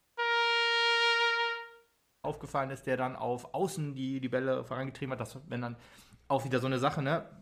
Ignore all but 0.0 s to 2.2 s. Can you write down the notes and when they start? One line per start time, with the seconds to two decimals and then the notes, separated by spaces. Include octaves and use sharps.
0.20 A#4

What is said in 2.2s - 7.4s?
aufgefallen ist, der dann auf Außen die, die Bälle vorangetrieben hat. Das, wenn dann auch wieder so eine Sache, ne?